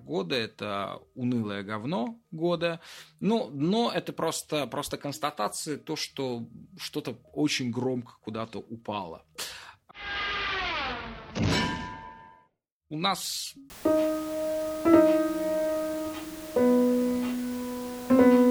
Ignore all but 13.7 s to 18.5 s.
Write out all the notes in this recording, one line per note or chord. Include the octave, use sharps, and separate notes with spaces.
D#4
E4
D#4
B3
C4
B3